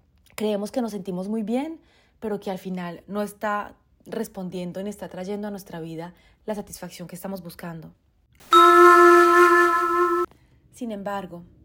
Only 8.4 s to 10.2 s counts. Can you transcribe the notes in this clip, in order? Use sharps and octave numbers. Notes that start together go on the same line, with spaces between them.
F4 E6